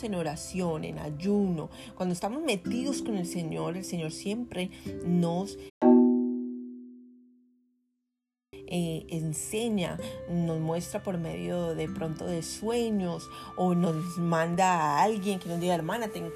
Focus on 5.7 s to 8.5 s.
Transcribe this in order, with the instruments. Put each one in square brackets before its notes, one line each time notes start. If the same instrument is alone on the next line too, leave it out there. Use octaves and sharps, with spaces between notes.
[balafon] B3 E4 F#4 D#5 A5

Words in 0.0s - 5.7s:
en oración, en ayuno, cuando estamos metidos con el Señor, el Señor siempre nos